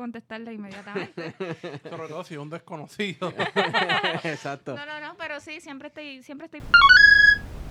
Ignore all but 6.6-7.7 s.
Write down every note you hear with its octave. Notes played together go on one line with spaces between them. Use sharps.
F6
C#6
F#6
G#6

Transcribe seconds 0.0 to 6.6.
contestarle inmediatamente. Sobre todo si es un desconocido. Exacto. No, no, no, pero sí, siempre estoy, siempre estoy